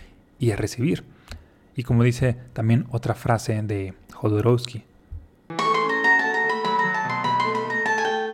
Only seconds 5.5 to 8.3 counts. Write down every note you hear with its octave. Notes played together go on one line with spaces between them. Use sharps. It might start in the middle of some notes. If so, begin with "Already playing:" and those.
Already playing: E3
C#6
A3
C6
C#4
A#5
F#4 A#5
A3 A5
A#5
A3
B5
F#3 B5
A#5
F#3
A5
B2 C6
B2 B5
C6
A3
B5
A3
A#5
A3 A5
G#5
A3 G5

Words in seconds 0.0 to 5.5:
y a recibir. Y como dice también otra frase de Jodorowsky,